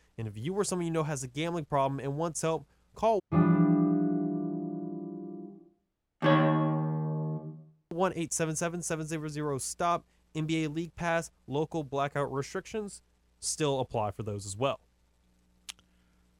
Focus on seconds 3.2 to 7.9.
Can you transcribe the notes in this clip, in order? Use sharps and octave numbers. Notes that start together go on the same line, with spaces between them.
E3 F3 G3 D4
D#2 D#3 C#5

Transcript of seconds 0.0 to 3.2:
And if you or someone you know has a gambling problem and wants help, call